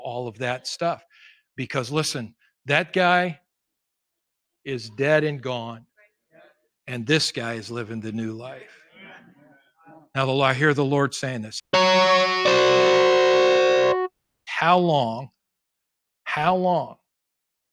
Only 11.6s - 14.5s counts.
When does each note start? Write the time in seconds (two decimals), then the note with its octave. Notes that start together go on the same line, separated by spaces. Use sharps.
11.74 F#4 C#5 A#5
12.46 C5 D5